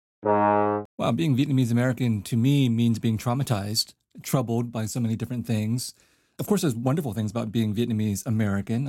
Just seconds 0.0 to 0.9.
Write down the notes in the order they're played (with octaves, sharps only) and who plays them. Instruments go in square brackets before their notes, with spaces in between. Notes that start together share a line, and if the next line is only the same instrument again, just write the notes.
[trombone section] G#2